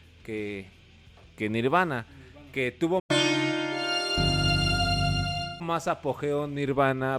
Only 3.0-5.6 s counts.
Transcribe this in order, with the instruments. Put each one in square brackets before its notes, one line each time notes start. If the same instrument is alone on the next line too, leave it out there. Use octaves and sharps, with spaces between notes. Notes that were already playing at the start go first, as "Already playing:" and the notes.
[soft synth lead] C#3 [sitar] D4 D#4 F4
[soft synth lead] G4 [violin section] F5 F6
[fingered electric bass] G1 F2 [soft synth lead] D3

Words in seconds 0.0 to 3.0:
que que Nirvana, que tuvo